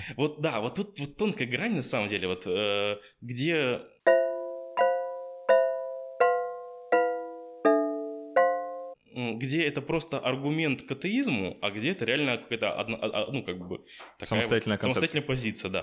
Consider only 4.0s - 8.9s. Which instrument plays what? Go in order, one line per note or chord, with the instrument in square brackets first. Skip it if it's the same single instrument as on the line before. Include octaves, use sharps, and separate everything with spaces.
[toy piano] F4 C5 E5 B5
C5 F5 B5
C5 E5 B5
B4 F5 C6
E4 B4 F5 B5
D4 A4 E5
C5 F5 C6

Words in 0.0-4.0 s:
Вот да, вот тут вот тонкая грань на самом деле, вот э, где